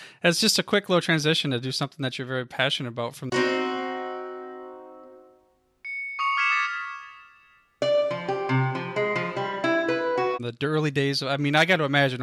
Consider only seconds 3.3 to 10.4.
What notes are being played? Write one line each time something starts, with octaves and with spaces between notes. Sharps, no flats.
C4 D#4 F#4
C#7
C#6 D#6 C#7 F7
D6 F6 G#6 B6 C#7 E7
D#6 A6 B6
D5
F3
G4
C3
F3
G#3
F3
G3
E4
B4
F#4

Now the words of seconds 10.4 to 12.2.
the early days. Of, I mean, I got to imagine.